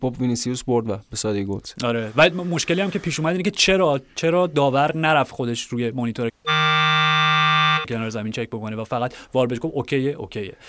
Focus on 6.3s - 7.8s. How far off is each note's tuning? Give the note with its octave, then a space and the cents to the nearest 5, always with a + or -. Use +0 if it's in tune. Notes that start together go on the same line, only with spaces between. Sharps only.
D#3 +0 D6 +10